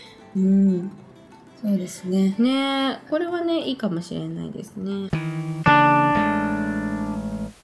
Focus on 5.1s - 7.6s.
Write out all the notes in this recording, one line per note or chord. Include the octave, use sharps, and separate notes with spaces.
D#3 E3
C#3 E3 A#3 D4
A1 G#3 A3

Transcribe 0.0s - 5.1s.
うん。そうですね。ねえこれはね、いいかもしれないですね。